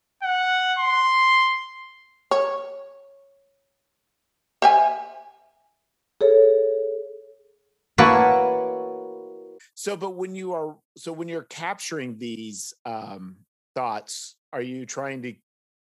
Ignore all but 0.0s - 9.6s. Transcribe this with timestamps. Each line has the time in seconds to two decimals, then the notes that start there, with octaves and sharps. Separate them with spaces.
0.23 F#5
0.79 C6
2.31 C#5
4.62 C5 E5 G#5
6.21 G#4 A4 C#5
7.98 A#3 E4 F#4 B4 C#5 A5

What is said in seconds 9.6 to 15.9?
so but when you are so when you're capturing these um thoughts, are you trying to